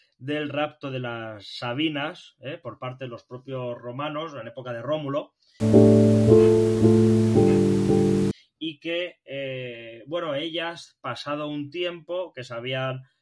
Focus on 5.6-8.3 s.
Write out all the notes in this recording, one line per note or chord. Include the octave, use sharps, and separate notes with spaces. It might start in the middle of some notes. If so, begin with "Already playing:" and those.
Already playing: A2 A3 D4
A2 A3 D4 G4
A2 A3 F4 A4
A2 A3 F4 A4
D3 G3 F4 A4
D3 G3 F4 A4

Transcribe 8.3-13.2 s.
y que, bueno, ellas, pasado un tiempo, que se habían